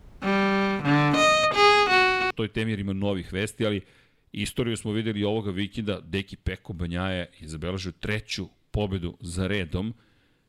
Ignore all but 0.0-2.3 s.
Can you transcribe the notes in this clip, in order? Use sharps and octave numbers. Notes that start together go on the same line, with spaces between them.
G3
D3
D#5
G#4
F#4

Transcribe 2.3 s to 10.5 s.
toj temi jer ima novih vesti, ali istoriju smo videli ovoga vikenda, Deki Peko Banjaje je zabeležio treću pobedu za redom